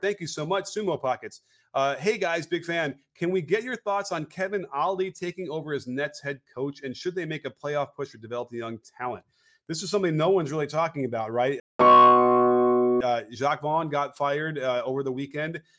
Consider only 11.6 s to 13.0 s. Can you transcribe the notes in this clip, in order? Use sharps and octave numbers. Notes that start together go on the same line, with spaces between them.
B2 C6 C#6